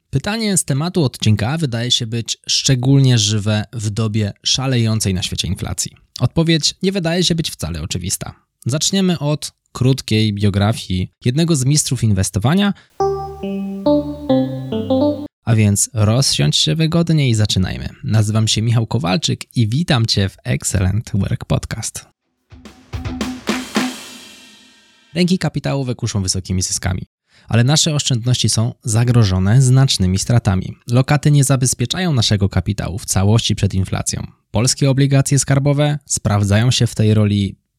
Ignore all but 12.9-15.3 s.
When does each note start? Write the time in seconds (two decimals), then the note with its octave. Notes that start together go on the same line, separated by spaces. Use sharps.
13.00 D2 G4
13.43 G3
13.85 D2 D4
14.29 C3 C4
14.72 G2 A3
14.90 C4
15.01 D4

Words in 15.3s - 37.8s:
a więc rozsiądź się wygodnie i zaczynajmy. Nazywam się Michał Kowalczyk i witam Cię w Excellent Work Podcast. Ręki kapitałowe kuszą wysokimi zyskami ale nasze oszczędności są zagrożone znacznymi stratami. Lokaty nie zabezpieczają naszego kapitału w całości przed inflacją. Polskie obligacje skarbowe sprawdzają się w tej roli